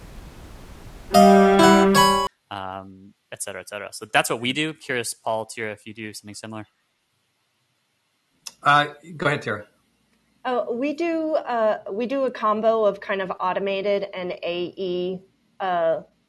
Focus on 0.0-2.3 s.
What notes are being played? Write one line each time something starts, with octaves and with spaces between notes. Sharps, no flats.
G3 D#5 F5
E4 F#5
C#5 G#5 B5